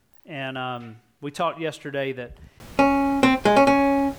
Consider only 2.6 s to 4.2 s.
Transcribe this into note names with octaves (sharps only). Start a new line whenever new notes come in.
C#4
C4
G#3
C#4
C#4